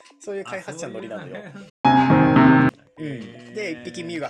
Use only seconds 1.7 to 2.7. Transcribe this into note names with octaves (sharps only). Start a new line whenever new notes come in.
C3 G#5
D#3 C4
C3